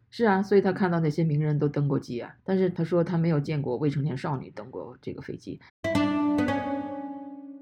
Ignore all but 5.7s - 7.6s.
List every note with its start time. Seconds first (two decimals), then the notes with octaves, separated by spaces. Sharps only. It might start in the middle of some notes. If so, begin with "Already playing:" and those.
5.84 E4
5.95 D4
6.38 B3
6.48 C#4